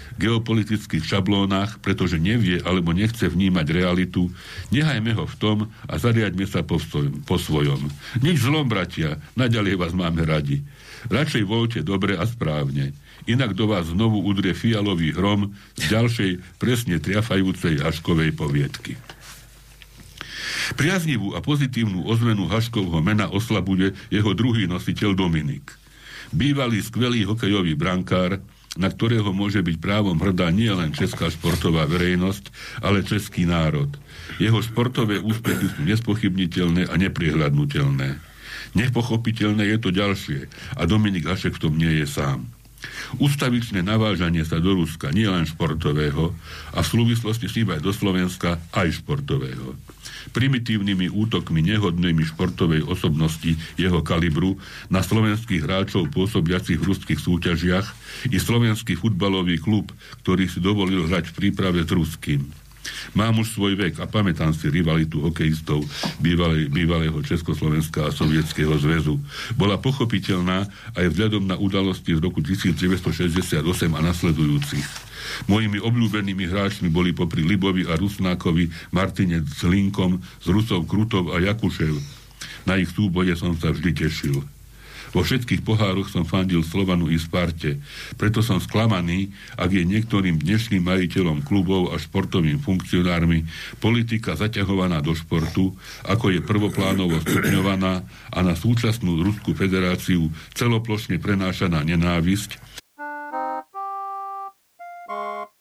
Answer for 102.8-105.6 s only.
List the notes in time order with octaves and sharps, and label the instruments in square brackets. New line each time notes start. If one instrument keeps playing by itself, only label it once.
[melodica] D4
C4 D#4
G4
F5
G#3 F5 C6 C#6